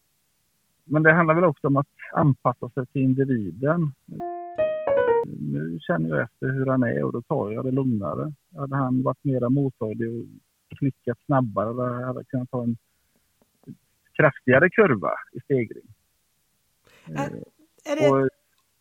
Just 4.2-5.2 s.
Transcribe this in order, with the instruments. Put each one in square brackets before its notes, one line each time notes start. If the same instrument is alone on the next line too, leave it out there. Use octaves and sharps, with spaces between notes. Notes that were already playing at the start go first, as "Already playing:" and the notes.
Already playing: [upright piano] F4
D#5
C#5
B4
A#4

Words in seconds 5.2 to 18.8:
Nu känner jag efter hur han är och då tar jag det lugnare. Hade han varit mera mottaglig och klickat snabbare då hade jag kunnat ta en kraftigare kurva i stegring. är, är det... Och,